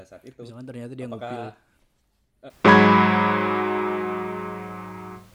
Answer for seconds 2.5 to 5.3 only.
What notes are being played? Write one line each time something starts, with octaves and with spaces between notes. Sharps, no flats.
G#2 F#3 G#3 F#4 B5 G#6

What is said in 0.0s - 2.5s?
saat itu. Misalkan ternyata dia ngupil. Apakah Eh,